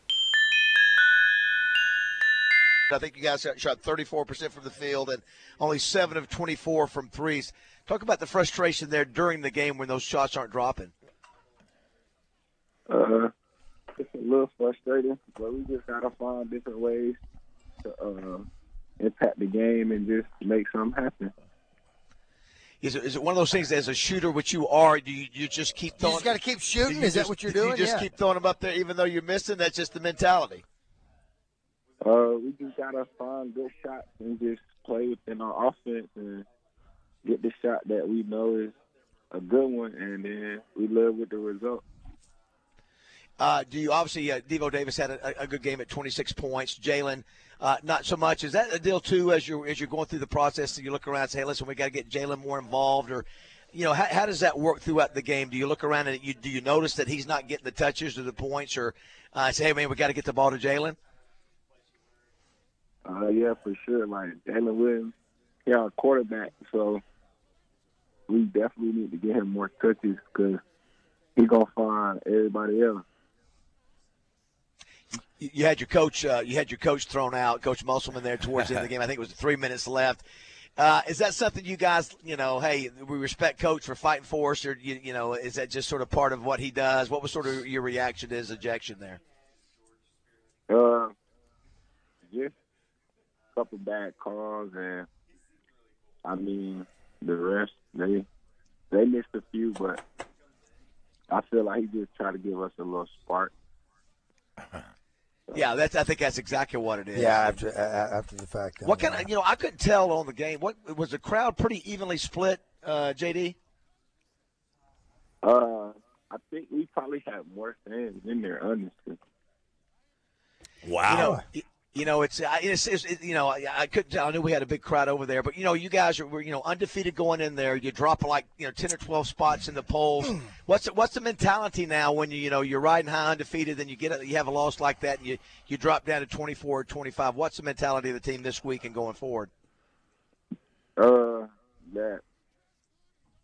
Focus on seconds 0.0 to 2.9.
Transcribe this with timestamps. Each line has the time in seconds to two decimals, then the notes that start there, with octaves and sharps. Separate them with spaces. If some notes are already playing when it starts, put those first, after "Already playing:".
0.10 G7
0.34 A6
0.52 D#7
0.76 G#6
0.98 F#6
1.75 F7
2.21 A6
2.51 C7